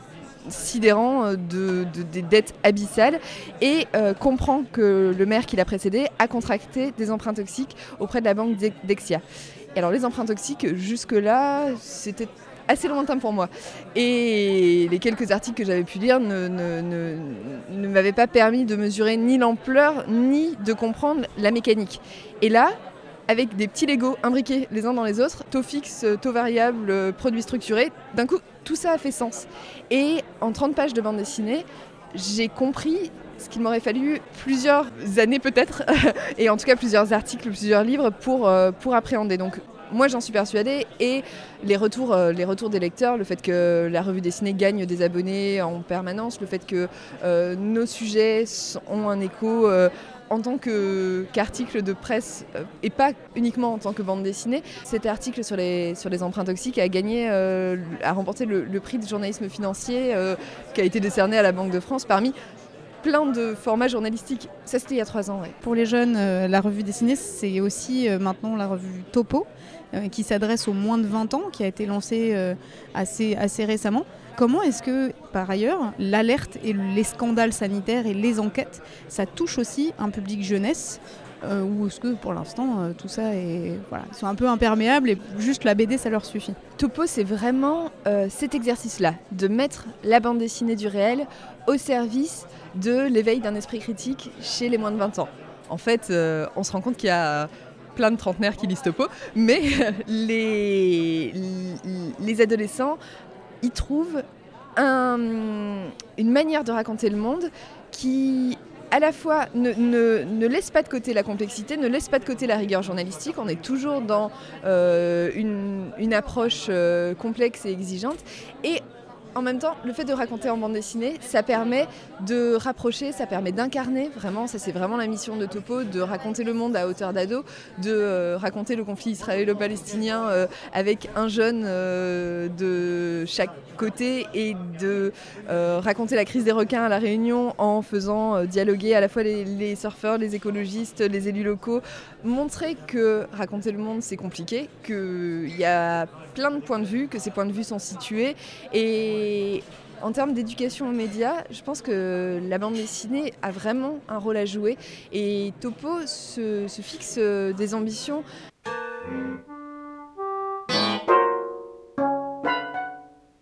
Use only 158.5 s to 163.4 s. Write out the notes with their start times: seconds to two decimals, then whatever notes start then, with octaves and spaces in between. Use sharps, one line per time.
158.66 A#3 B4 A5
159.02 F2 G3 C4
159.48 D4
160.18 G4
160.69 A2 G#3 B3
161.08 F4 F#4 A#4 C5 C#5 D#5
161.98 C#4
162.44 D4 B4 F5 B5
162.74 F#5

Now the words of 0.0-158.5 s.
sidérant euh, de, de, des dettes abyssales et euh, comprend que le maire qui l'a précédé a contracté des emprunts toxiques auprès de la banque Dexia. Et alors les emprunts toxiques, jusque-là, c'était assez lointain pour moi. Et les quelques articles que j'avais pu lire ne, ne, ne m'avaient pas permis de mesurer ni l'ampleur, ni de comprendre la mécanique. Et là, avec des petits Legos imbriqués les uns dans les autres, taux fixe, taux variable, produits structurés, d'un coup, tout ça a fait sens. Et en 30 pages de bande dessinée, j'ai compris ce qu'il m'aurait fallu plusieurs années peut-être, et en tout cas plusieurs articles, plusieurs livres pour, euh, appréhender. Donc moi j'en suis persuadée et les retours, euh, des lecteurs, le fait que la revue dessinée gagne des abonnés en permanence, le fait que euh, nos sujets ont un écho euh, en tant qu'article de presse euh, et pas uniquement en tant que bande dessinée. Cet article sur les, sur les emprunts toxiques a gagné, euh, a remporté le, prix de journalisme financier euh, qui a été décerné à la Banque de France parmi plein de formats journalistiques. Ça, c'était il y a trois ans. Pour les jeunes, la revue dessinée, c'est aussi maintenant la revue Topo, qui s'adresse aux moins de 20 ans, qui a été lancée euh, assez, assez récemment. Comment est-ce que, par ailleurs, l'alerte et les scandales sanitaires et les enquêtes, ça touche aussi un public jeunesse euh, ou est-ce que pour l'instant euh, tout ça est voilà ils sont un peu imperméables et juste la BD ça leur suffit? Topo c'est vraiment euh, cet exercice là de mettre la bande dessinée du réel au service de l'éveil d'un esprit critique chez les moins de 20 ans. En fait euh, on se rend compte qu'il y a plein de trentenaires qui lisent Topo mais les, les adolescents y trouvent un, une manière de raconter le monde qui à la fois ne, ne, ne, laisse pas de côté la complexité, ne laisse pas de côté la rigueur journalistique. On est toujours dans euh, une, une, approche euh, complexe et exigeante. Et en même temps, le fait de raconter en bande dessinée, ça permet de rapprocher, ça permet d'incarner vraiment, ça c'est vraiment la mission de Topo, de raconter le monde à hauteur d'ado, de euh, raconter le conflit israélo-palestinien euh, avec un jeune euh, de chaque côté et de raconter la crise des requins à La Réunion en faisant dialoguer à la fois les, les, surfeurs, les écologistes, les élus locaux, montrer que raconter le monde c'est compliqué, qu'il y a plein de points de vue, que ces points de vue sont situés et et en termes d'éducation aux médias, je pense que la bande dessinée a vraiment un rôle à jouer. Et Topo se, se fixe des ambitions